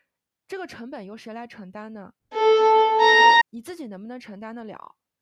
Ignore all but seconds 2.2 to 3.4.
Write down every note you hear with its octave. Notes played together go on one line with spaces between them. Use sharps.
A4
A#5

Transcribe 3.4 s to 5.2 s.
你自己能不能承担得了？